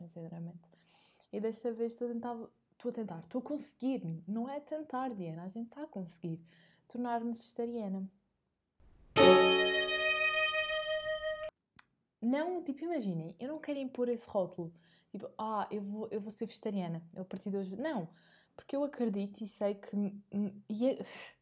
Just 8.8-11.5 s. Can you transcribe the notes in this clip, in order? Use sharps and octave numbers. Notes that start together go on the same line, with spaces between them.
F#3 C#4 A4 D#5